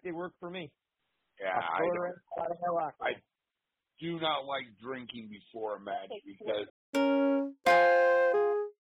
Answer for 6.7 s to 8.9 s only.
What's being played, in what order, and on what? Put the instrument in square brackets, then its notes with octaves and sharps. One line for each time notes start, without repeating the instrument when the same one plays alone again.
[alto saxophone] C#4 [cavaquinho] A#4
[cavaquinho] F4 G5 G#5 [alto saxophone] C5
[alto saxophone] G#4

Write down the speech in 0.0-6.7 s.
they worked for me. Yeah, I'll I, don't- right out of my locker I do not like drinking before a match because